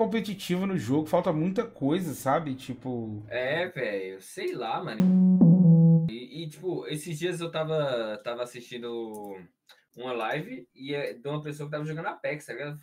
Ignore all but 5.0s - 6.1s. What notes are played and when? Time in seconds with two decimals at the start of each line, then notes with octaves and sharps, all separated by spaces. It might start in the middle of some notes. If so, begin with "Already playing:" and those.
Already playing: F#3
5.41 E3
5.53 F#3
5.64 E3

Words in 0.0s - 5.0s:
competitivo no jogo, falta muita coisa, sabe? Tipo. É, velho, sei lá, mano.